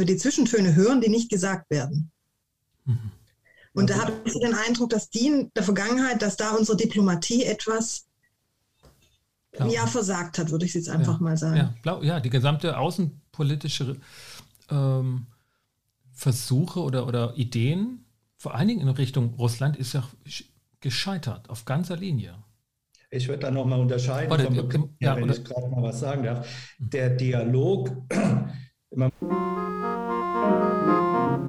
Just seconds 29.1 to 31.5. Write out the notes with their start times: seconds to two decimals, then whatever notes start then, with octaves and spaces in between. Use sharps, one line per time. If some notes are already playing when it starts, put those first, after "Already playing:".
29.22 F3
29.30 F#3 F4
29.56 G#4
29.82 A#3
30.09 F4
30.34 A#3
30.41 G#3
30.48 F#3
30.60 G#4
30.81 D#3
30.87 F3 F4
31.13 C3 A#3
31.27 C#3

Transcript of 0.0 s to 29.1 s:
wir die Zwischentöne hören, die nicht gesagt werden. Mhm. Und da habe ich den Eindruck, dass die in der Vergangenheit, dass da unsere Diplomatie etwas Blau. ja versagt hat, würde ich jetzt einfach ja. mal sagen. Ja, Blau, ja, die gesamte außenpolitische ähm, Versuche oder, oder Ideen, vor allen Dingen in Richtung Russland, ist ja gescheitert auf ganzer Linie. Ich würde da nochmal unterscheiden, Warte, vom, ja, wenn oder, ich gerade mal was sagen darf. Der Dialog, man